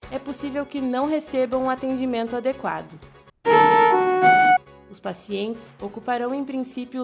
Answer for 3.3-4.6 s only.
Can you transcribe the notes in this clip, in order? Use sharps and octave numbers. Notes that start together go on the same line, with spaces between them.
A4 A#4
F#4
F#5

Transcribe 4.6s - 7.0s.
Os pacientes ocuparão em princípio